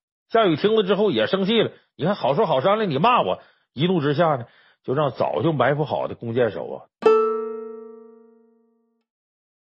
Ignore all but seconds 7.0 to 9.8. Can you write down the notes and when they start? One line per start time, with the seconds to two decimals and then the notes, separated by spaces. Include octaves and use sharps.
7.02 A#3 A4